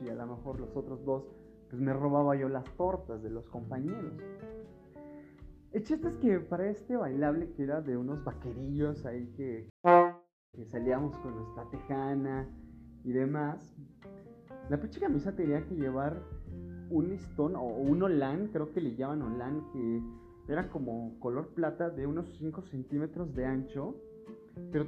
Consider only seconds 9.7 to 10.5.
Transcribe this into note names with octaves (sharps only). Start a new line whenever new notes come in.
F3